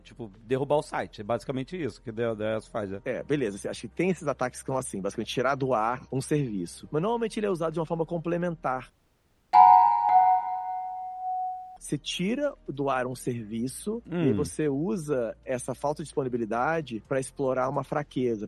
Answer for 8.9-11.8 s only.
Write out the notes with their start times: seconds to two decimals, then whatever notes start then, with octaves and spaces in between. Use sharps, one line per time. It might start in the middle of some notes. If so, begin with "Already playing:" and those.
9.53 F#5 G#5 A#5 B5
10.09 F#5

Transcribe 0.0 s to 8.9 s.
Tipo, derrubar o site. É basicamente isso que o DOS faz. Né? É, beleza. Você acha que tem esses ataques que são assim, basicamente tirar do ar um serviço. Mas normalmente ele é usado de uma forma complementar.